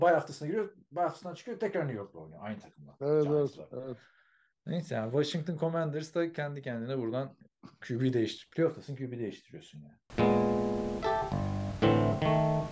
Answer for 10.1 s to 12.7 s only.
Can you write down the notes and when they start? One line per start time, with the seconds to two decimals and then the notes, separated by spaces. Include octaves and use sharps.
10.18 A#2 G#3 B3
11.03 G4 A4 E5
11.32 G1
11.82 A2 D3 E3 C4
12.22 D#3 A3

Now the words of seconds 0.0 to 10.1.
Bay haftasına giriyor. Bay haftasından çıkıyor. Tekrar New York'la oynuyor. Aynı takımla. Evet, evet, Giants'la. evet. Neyse yani Washington Commanders da kendi kendine buradan QB değiştir. Playoff'tasın QB değiştiriyorsun ya.